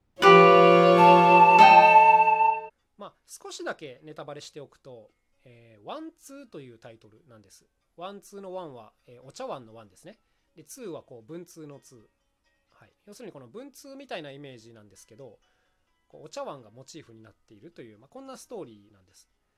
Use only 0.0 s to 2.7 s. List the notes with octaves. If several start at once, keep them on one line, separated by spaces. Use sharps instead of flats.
F3 F4 G4 B4 C#5
A5
A4 D#5 G5